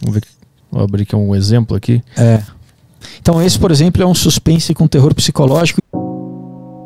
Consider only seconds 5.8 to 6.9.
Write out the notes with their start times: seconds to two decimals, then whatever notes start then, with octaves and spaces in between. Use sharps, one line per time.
5.93 C3 F#3 C4 D#4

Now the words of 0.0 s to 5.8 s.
Vamos ver. Vou abrir aqui um exemplo aqui. É. Então, esse, por exemplo, é um suspense com terror psicológico.